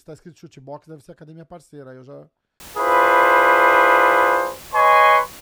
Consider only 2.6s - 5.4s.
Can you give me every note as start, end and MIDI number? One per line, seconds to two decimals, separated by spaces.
2.77 4.53 62
2.77 4.53 64
2.77 4.53 65
2.77 4.53 68
2.77 4.53 71
2.77 4.53 72
4.74 5.19 71
4.74 5.19 73
4.74 5.19 75
4.74 5.19 80
4.74 5.19 84
4.74 5.19 85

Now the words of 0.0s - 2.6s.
Se tá escrito Shootbox, deve ser academia parceira. Aí eu já.